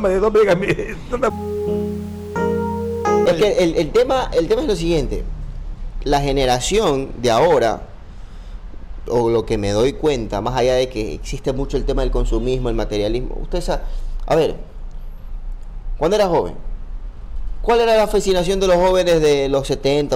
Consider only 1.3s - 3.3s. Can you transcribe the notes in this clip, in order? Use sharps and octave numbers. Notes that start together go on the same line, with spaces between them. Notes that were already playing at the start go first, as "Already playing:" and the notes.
Already playing: F2 F3 G#3 G#4
F2 F3 G#3
F2 F3 G#3 A#4
F3 G#3 G#4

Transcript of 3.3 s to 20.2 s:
que el, el tema, el tema es lo siguiente. La generación de ahora, o lo que me doy cuenta, más allá de que existe mucho el tema del consumismo, el materialismo, usted sabe, a ver, cuando era joven, ¿cuál era la fascinación de los jóvenes de los 70,